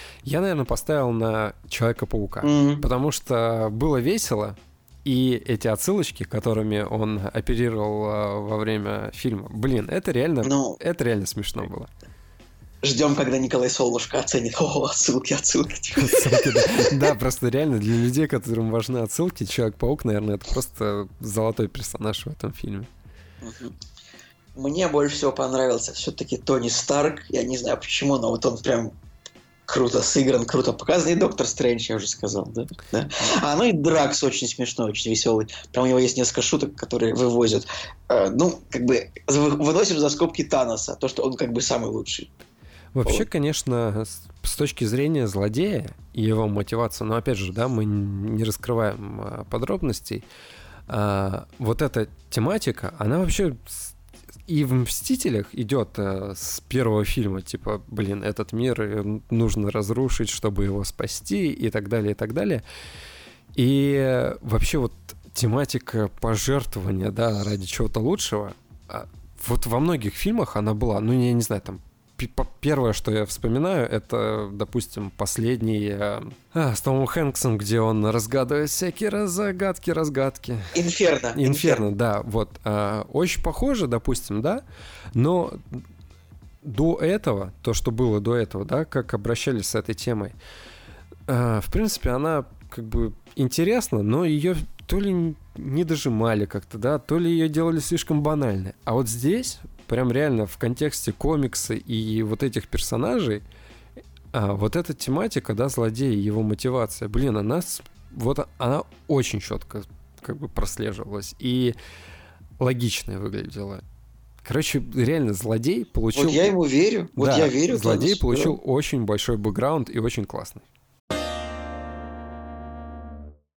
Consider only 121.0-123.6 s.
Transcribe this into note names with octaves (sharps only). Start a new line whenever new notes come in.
D2 A#3 C4 D4 F4 D#5